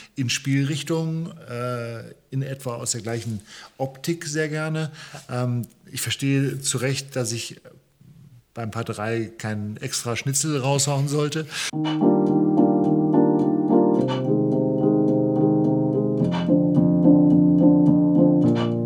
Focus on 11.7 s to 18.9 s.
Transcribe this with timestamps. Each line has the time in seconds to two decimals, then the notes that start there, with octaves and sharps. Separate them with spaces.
11.73 D#3
12.01 G3 A#3 D4 F4
12.29 D#3
12.57 G3 A#3 D4 F4
12.85 D#3
13.13 G3 A#3 D4 F4
13.41 D#3
13.69 G3 A#3 D4 F4
13.96 C3
14.25 D#3 G#3
14.52 C3
14.80 D#3 G#3
15.08 C3
15.36 D#3 G#3
15.64 C3
15.92 D#3 G#3
16.20 F2
16.48 D3 F3 C4
16.76 F2
17.04 D3 F3 C4
17.32 F2
17.60 D3 F3 C4
17.88 F2
18.15 D3 F3 C4
18.44 A#2